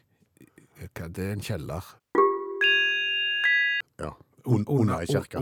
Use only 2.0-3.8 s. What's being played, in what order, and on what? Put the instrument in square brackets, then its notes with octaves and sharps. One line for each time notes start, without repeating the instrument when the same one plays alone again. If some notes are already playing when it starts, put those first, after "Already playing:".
[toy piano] F4 G4
[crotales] G#6 D#7 F7
G#6 B6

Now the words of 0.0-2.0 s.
Eh, hva- Det er en kjeller.